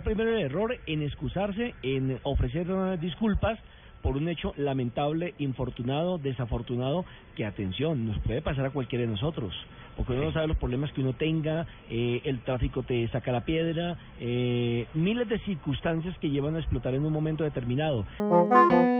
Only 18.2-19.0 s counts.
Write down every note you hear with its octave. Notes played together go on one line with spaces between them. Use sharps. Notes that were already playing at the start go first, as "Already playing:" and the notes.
Already playing: G#3
F3
B3 F4
F3 B3